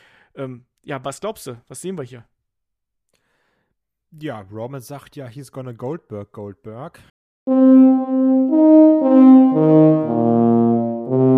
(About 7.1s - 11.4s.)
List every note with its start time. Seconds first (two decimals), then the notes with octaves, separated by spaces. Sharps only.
7.48 C4
7.99 C4
8.50 D#4
9.02 C4
9.54 D#3
10.05 A#2
11.08 C3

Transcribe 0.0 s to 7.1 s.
Ähm, ja, was glaubst du? Was sehen wir hier? Ja, Roman sagt ja, he's gonna Goldberg, Goldberg.